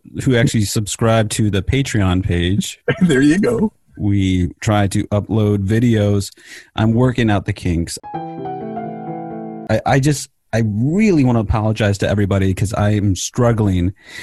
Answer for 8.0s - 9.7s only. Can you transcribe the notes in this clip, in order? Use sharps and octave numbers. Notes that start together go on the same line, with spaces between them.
G#5
E3 G5
C3
F#5
A3
F5
E3
E3
A3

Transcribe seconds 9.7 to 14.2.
I, I just I really want to apologize to everybody because I am struggling